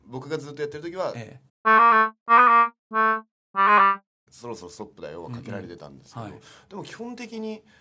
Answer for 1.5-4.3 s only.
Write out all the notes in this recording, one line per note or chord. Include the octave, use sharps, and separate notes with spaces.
A3
A#3
A3
A#3
B3
A#3
A3
G3
G#3
G3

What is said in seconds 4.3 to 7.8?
そろそろストップだよはかけられてたんですけど、うんうんはい。でも基本的に